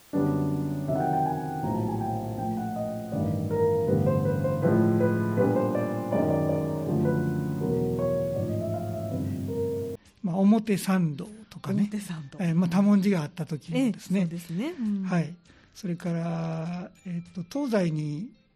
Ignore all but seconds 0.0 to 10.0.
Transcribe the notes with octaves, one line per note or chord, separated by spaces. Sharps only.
F#2 D3 G3 B3 D4
F2 C3 D#3 F#3 E5
F#5
G5
G5
G#5
A#1 A2 F#3 B3 E4 A#5
A5
G#5
G5
A#2 F3 A3 G5
F#5
D#5
A1 G2 D#3 D5
A#4
A1 G2 D3 G3 B3 B4
C5
B4
C5
A2 F3 G#3 B4
B4
A#2 G3 B3 D4 B4
C5
D5
F#2 D#3 G#3 D5
D5
D5
F#2 D3 F3 A3
B4
E2 B2 F#3 A#4
C#5
A1 G#2 F3 D5
D#5
E5
F5
E5
G1 F2 C3 B4
A#4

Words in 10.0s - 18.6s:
まあ、表参道とかねえーまあ、多文字があった時ですね,、ですね。はい、それから、えーと、東西に